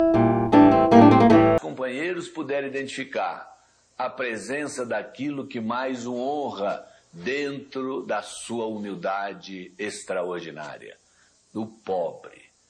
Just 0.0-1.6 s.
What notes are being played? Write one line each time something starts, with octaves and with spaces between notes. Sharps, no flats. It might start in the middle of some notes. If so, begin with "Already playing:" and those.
Already playing: E4
A#2 G3
A2 E3 G3 D4
C4
A2 G3 A#3
D4
C4
A#3
A2 E3 G3 A3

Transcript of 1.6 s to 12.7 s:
companheiros puderam identificar a presença daquilo que mais o honra dentro da sua humildade extraordinária. Do pobre,